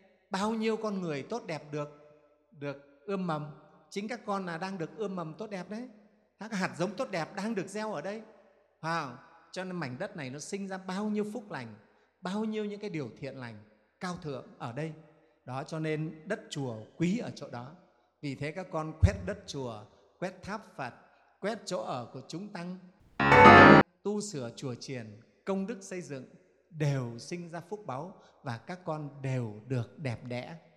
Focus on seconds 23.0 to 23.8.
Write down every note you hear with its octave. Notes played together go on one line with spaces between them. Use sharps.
C#2
G1 B4 A5 C#7
G1 G#3 F4 D#6
D#3 G3 C4 C#4